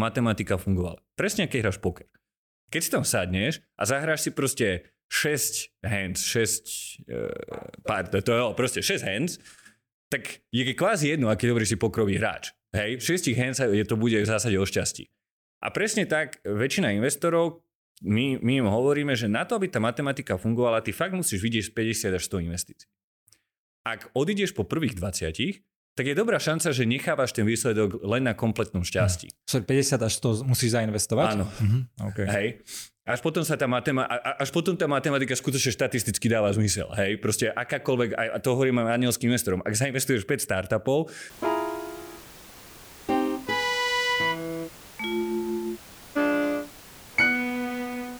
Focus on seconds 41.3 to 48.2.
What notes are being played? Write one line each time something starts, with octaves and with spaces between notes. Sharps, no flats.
E4 F4 G#4 A#5
C4 D#4 G4
G#4 B4 B5
E3
A3 F4
F3 G#3 D4
B3 F#6 C#7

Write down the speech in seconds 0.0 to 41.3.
matematika fungovala. Presne keď hráš poker. Keď si tam sadneš a zahráš si proste 6 hands, 6 uh, pár, to, to proste 6 hands, tak je kvázi jedno, aký dobrý si pokrový hráč. Hej, v 6 hands je to bude v zásade o šťastí. A presne tak väčšina investorov, my, my im hovoríme, že na to, aby tá matematika fungovala, ty fakt musíš vidieť 50 až 100 investícií. Ak odídeš po prvých 20, tak je dobrá šanca, že nechávaš ten výsledok len na kompletnom šťastí. Hm. 50 až 100 musíš zainvestovať? Áno. Mhm. Okay. Hej. Až potom, sa tá matema- až potom tá matematika skutočne štatisticky dáva zmysel. Hej? Proste akákoľvek, a to hovorím aj anielským investorom, ak zainvestuješ 5 startupov,